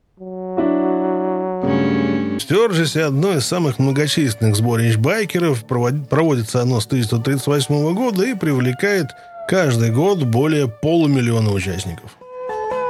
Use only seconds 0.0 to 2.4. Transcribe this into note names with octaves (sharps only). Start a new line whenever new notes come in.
F#3
D4 E4 F#4
G2 C#3 A3 C#4